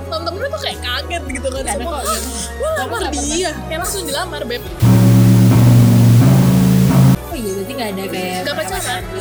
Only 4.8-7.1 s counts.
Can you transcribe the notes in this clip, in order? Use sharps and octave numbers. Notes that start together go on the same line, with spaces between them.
A#2 F#3 C4
A#2 F#3 C4
C3 F#3 C4
C3 F#3 C4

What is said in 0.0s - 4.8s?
temen-temennya tuh kayak kaget gitu kan semua kok, gitu. wah lamar nggak dia kayak langsung dilamar beb